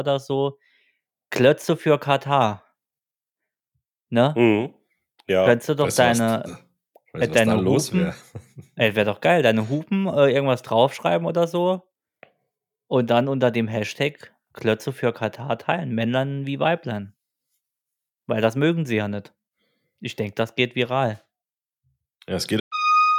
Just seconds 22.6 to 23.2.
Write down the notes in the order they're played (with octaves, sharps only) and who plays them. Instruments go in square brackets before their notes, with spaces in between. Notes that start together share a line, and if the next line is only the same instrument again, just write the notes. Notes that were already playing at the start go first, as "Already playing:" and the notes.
[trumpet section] D#6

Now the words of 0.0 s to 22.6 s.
oder so. Klötze für Katar. Ne? Mhm. Ja, Könntest du doch deine, weißt du, was äh, deine da los wäre? ey, wäre doch geil, deine Hupen äh, irgendwas draufschreiben oder so. Und dann unter dem Hashtag Klötze für Katar teilen. Männlein wie Weiblein. Weil das mögen sie ja nicht. Ich denke, das geht viral. Ja, es geht